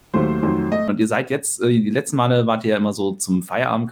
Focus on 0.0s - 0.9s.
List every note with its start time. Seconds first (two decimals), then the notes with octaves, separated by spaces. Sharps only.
0.13 D#2 D#3 F#3 A3 C5
0.43 F2 D#3 F#3 A3
0.71 A3 D#5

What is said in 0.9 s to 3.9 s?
Und ihr seid jetzt, äh, die letzten Male wart ihr ja immer so zum Feierabend